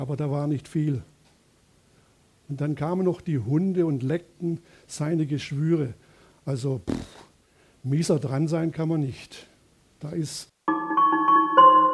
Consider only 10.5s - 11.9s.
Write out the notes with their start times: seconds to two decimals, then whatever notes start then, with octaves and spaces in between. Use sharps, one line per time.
10.68 D#4 D6
10.90 D#4
10.97 C#6
11.12 D#4
11.28 C#6
11.36 D#4
11.57 C5 C6